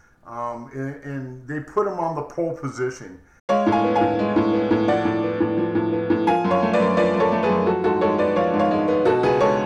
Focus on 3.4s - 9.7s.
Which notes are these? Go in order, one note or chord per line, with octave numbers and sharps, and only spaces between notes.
G#3 C#5 F5
A2
F5 G#5
B3
F5 G#5
A2
G#3
A2
B3
A2
F3 D5 F#5
A2
B3
A2
F3
A2
B3
A2
F3 F5 G#5
F#2
C#5 F5
A3
B4 D5
F#2
F3 B4 D5
F#2
A4 C#5
A3
G#4 B4
F#2
F3 F#4 A4
G#2 F#4 A4
G#3 A4 C#5
B3 B4 D5
F3 C#5 F5
G#2
C#5 F5
G#3
B3
B2 F#4 A4
C#2 G#4 B4
G#3 A4 C#5